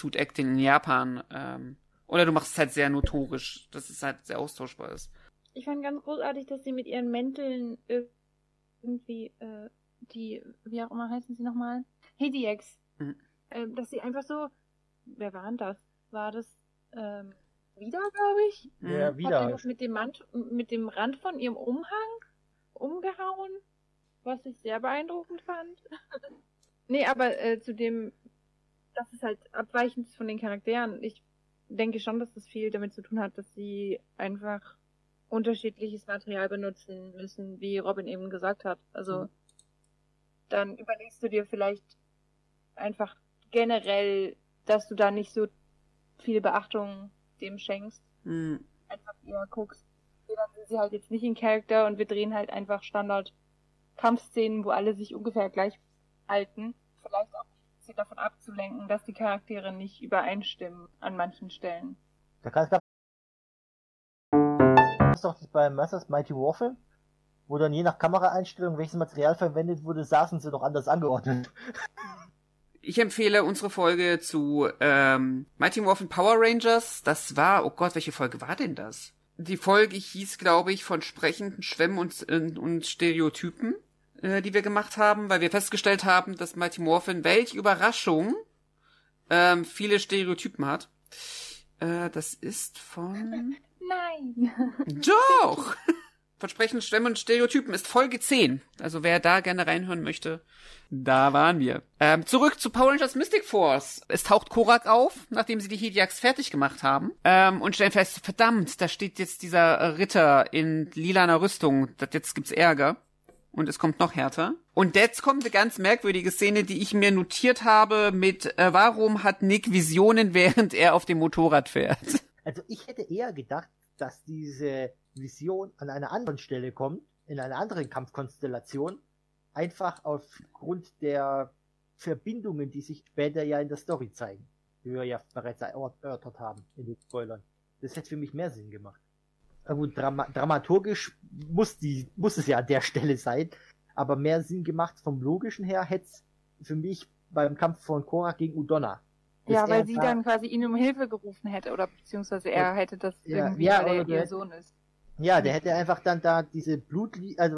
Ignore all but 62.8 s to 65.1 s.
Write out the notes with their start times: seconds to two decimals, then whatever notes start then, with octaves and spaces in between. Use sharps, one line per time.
64.33 D3
64.60 C3
64.77 A5
65.00 C#2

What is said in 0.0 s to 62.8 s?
Suit Acting in Japan. Ähm, oder du machst es halt sehr notorisch, dass es halt sehr austauschbar ist. Ich fand ganz großartig, dass sie mit ihren Mänteln irgendwie äh, die, wie auch immer heißen sie nochmal, Hediex. Mhm. Ähm, dass sie einfach so, wer war denn das? War das, ähm, wieder, glaube ich? Ja, Hat die wieder. noch mit dem, Mant mit dem Rand von ihrem Umhang umgehauen, was ich sehr beeindruckend fand. nee, aber äh, zu dem, das ist halt abweichend von den Charakteren. Ich denke schon, dass das viel damit zu tun hat, dass sie einfach unterschiedliches Material benutzen müssen, wie Robin eben gesagt hat. Also Mhm. dann überlegst du dir vielleicht einfach generell, dass du da nicht so viel Beachtung dem schenkst Mhm. einfach eher guckst, okay, dann sind sie halt jetzt nicht in Charakter und wir drehen halt einfach Standard Kampfszenen, wo alle sich ungefähr gleich halten. Vielleicht auch sie davon abzulenken, dass die Charaktere nicht übereinstimmen an manchen Stellen. Da gab